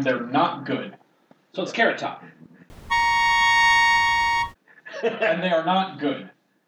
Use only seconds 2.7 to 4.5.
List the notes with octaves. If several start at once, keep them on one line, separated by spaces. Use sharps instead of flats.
A#5 C#6